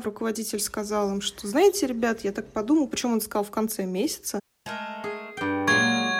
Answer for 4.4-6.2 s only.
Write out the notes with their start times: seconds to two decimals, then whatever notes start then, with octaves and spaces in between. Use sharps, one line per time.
4.66 G#3 A3 A#4
5.04 G#4
5.37 G2 G5
5.67 A#2 F#3 G#3 A#3 G#4 C#6 G#6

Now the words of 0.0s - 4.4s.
Руководитель сказал им, что, знаете, ребят, я так подумал, почему он сказал в конце месяца,